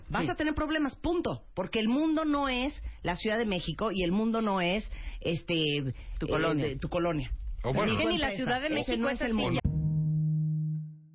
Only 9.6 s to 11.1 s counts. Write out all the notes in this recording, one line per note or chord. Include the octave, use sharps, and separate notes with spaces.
D#3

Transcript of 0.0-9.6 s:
Vas a tener problemas, punto, porque el mundo no es la Ciudad de México y el mundo no es este tu colonia. Eh, tu colonia. O bueno, ni la Ciudad de México no es el mundo.